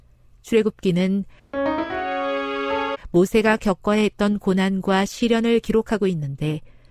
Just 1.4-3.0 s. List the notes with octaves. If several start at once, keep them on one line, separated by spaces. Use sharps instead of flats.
C#4
D#4
E4
C#4 F#4 G#4 C#5
A4